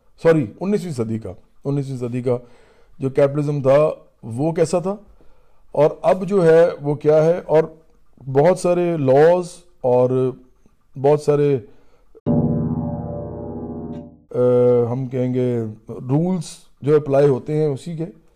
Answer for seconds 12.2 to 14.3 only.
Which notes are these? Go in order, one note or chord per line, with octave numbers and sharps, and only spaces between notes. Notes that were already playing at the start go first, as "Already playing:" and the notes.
G1 E2 A#2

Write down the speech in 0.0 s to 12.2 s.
سوری، انیسویں صدی کا، انیسویں صدی کا جو کیپٹلزم تھا، وہ کیسا تھا؟ اور اب جو ہے، وہ کیا ہے؟ اور بہت سارے لاز اور بہت سارے